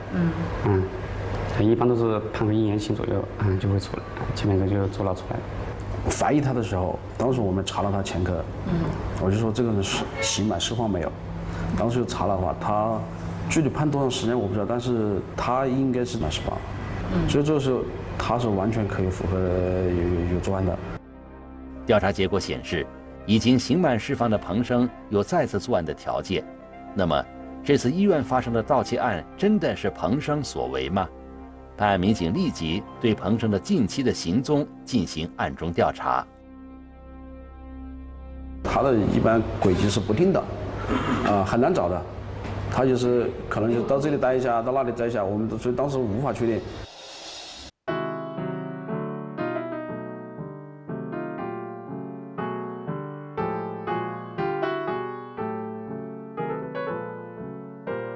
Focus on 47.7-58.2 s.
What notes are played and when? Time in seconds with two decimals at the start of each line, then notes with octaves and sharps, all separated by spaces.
47.87 C3 D#3 G#3 E4 F#4
48.37 C3 D#3 F#3
48.88 D3 F#3 A3
49.38 B2 G3 D#4 F4
49.55 E4
49.72 D#4
49.88 B2 F#3 A3
50.38 D3 G3
50.88 C3 D#3 F#3 A3
51.12 D#4 F4
51.38 A#2 F#3 A3 F4 G4
51.87 C#3 F#3 A3
52.38 B2 F#3 A3 F#4 G#4
52.87 D3 G3
53.37 A2 F3 G#3 G4 A4
53.87 A#2 F3 G#3 F#4 G#4
54.38 D3 G3 F4 G4
54.62 E4 F#4
54.87 B2 G3 F#4 G#4
55.37 A2 F#3 A3 G4 A4
55.87 C#3 F#3 A3
56.37 C3 D#3 F#3 A3 G#4 A#4
56.49 A4 B4
56.62 A4 B4
56.75 B4 C#5
56.87 A#2 F3 G#3 A4 B4
57.37 C#3 F#3 A3
57.87 A#2 G3 A#4 C5